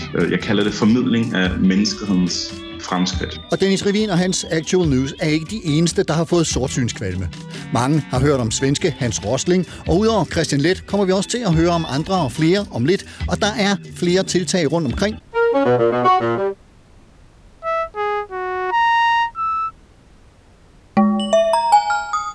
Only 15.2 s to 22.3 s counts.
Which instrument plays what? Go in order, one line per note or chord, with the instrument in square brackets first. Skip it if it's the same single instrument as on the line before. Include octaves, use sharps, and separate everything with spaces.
[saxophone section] A#4
C#4
B2
A#2
B2
F#4
A#2
G3
[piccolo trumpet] E5
G#4
F#4
A#5
E6
[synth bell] G#3
F#7
E5
A#5
G#5
F6
D#6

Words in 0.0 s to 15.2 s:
Øh, jeg kalder det formidling af menneskehedens fremskridt. Og Dennis Revin og hans Actual News er ikke de eneste, der har fået sortsynskvalme. Mange har hørt om svenske Hans Rosling, og udover Christian Let kommer vi også til at høre om andre og flere om lidt, og der er flere tiltag rundt omkring,